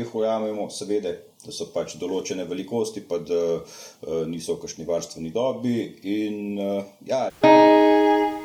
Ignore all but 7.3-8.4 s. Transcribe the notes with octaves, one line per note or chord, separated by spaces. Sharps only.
D#4 G#4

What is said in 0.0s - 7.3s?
jih ujamemo, seveda, da so pač določene velikosti, pa da uh, niso v kakšni varstveni dobi in uh, ja,